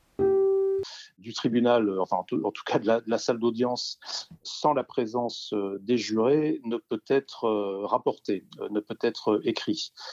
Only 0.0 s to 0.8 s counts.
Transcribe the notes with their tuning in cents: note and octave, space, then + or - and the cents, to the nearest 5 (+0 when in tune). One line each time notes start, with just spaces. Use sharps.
G4 -15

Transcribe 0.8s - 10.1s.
du tribunal, euh, enfin en tout, cas de la, salle d'audience, sans la présence des jurés, ne peut être rapporté, ne peut être écrit.